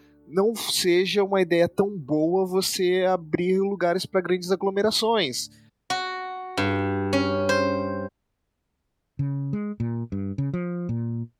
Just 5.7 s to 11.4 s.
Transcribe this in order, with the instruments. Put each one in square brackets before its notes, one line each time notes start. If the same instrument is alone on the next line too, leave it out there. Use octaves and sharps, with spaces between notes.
[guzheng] F#4
G2
C#4
C5
[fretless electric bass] C#3
G#3
A#2
G2
C#3
F3
A#2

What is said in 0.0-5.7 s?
não seja uma ideia tão boa você abrir lugares para grandes aglomerações.